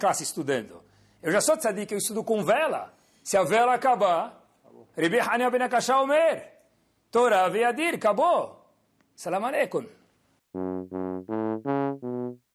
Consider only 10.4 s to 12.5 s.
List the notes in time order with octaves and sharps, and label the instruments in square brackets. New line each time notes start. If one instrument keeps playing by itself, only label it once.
[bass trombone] F#2
F#2
A2
C#3
B2